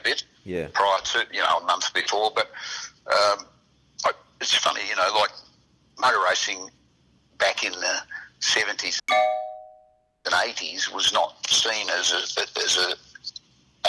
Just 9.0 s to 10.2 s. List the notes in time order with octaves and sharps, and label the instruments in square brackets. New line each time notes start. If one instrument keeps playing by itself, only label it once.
[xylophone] D#5 F#5 D6 C#7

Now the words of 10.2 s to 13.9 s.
and eighties was not seen as a as a